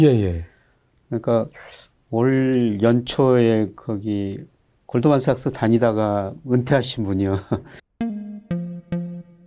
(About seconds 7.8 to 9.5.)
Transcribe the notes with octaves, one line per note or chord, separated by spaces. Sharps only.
A#3
G#3
F3
F3